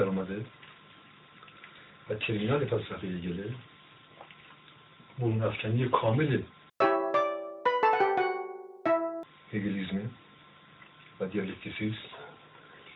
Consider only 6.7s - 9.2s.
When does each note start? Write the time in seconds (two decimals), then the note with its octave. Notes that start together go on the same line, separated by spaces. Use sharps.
6.80 E4 G4 C#5 E5 E6
7.14 D5 D6
7.65 B4 B5
7.83 A4 A5
7.93 F#5
8.00 G4 G5
8.17 F#4 F#5
8.86 E4 E5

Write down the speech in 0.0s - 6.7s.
اومده. و ترمینال فلسفه هگله برون افکنی کامل